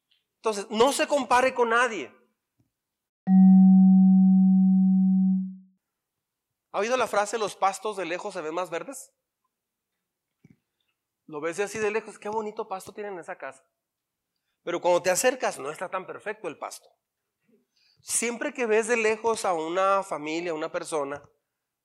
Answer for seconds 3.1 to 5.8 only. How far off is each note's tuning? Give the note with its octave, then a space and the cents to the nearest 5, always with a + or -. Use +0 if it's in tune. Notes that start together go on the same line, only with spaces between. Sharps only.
F#3 +35